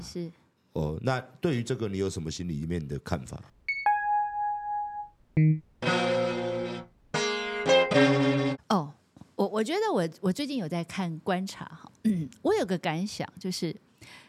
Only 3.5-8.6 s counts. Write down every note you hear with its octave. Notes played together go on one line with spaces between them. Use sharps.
C#7
G#5
D#3
A#2 F3
G#3 A#3
F2 F#4 C5
C3 G3